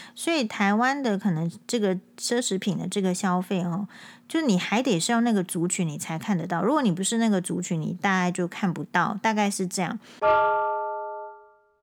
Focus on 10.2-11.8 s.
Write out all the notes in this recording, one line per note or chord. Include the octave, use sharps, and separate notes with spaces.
G#4 D#5 A5 D6 F6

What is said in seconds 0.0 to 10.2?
所以台湾的可能这个奢侈品的这个消费哦，就你还得是要那个族群你才看得到，如果你不是那个族群，你大概就看不到，大概是这样。